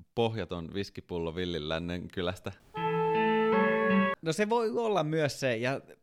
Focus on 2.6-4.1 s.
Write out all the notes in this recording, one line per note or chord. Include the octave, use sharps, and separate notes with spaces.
E3 A4
A3
G3 C#5
G3